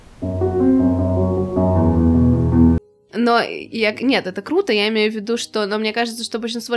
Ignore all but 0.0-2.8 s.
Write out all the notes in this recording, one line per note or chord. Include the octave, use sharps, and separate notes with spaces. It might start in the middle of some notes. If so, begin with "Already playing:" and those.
F#2
F#4
C4
F#2
F#2
F#3
F#3
F#2
E2
E2
B2
E2
E2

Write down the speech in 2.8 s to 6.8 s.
Но я, нет, это круто, я имею в виду, что, но мне кажется, что большинство